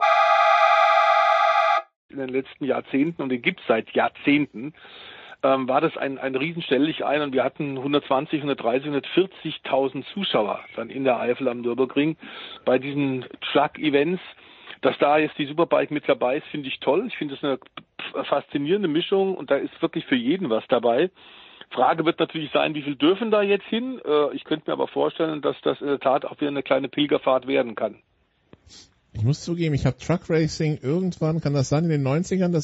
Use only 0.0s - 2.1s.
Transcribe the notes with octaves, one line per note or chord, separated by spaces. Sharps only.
E5 F5 G5 G#5 D6 D#6